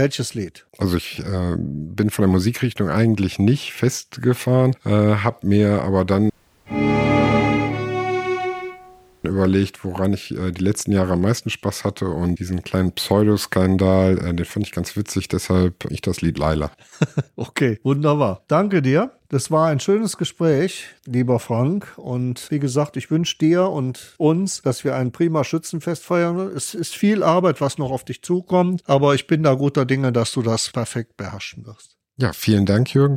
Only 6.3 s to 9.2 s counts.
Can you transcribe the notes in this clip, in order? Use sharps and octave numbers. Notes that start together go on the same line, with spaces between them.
D2 A2 B3 D4 G#4
F#4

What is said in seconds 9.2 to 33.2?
überlegt, woran ich die letzten Jahre am meisten Spaß hatte und diesen kleinen Pseudoskandal, äh, den fand ich ganz witzig, deshalb ich das Lied Laila. okay, wunderbar. Danke dir. Das war ein schönes Gespräch, lieber Frank. Und wie gesagt, ich wünsche dir und uns, dass wir ein prima Schützenfest feiern. Es ist viel Arbeit, was noch auf dich zukommt, aber ich bin da guter Dinge, dass du das perfekt beherrschen wirst. Ja, vielen Dank, Jürgen.